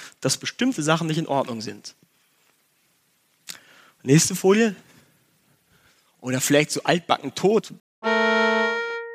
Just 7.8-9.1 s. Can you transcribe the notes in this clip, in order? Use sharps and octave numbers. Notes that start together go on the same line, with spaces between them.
A3 A#4